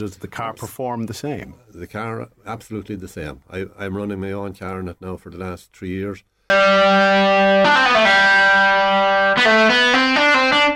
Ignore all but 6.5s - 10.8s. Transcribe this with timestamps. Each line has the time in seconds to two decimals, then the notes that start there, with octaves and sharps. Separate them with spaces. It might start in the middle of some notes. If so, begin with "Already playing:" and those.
Already playing: G3
7.64 D4
7.75 C4
7.85 B3
7.95 A3
8.05 G3
9.38 B3
9.46 A3
9.70 B3
9.94 C4
10.16 D4
10.34 C4
10.52 D4